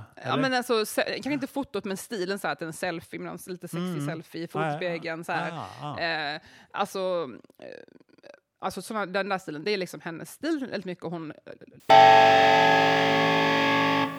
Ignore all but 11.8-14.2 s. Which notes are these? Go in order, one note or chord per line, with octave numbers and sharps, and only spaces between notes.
C#4 A4 E5 G5 A5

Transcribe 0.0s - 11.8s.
Ja, eller? men alltså, se, kanske inte fotot, men stilen så här, att en selfie, med någon lite sexig Mm. selfie i fotspegeln. Så här. Ah, ah. Eh, alltså, eh, alltså såna, den där stilen, det är liksom hennes stil väldigt mycket, och hon eh,